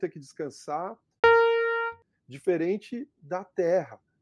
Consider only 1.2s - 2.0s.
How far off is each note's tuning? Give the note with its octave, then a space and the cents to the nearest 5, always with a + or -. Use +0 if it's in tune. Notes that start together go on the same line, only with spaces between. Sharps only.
A#4 -20